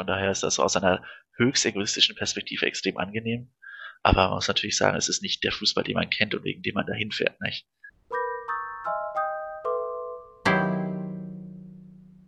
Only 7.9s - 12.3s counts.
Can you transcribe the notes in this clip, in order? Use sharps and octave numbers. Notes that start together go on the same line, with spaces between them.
A#4 B4 B5 D6 G6 A#6
A#5 C#6 D#6 E6 G6 A6
D#5 E5 G#5 C6 E6 F6
D#5 G5 D#6 G6
A4 B4 E5 C6 D6
D#3 F#3 B3 E4 G4 C5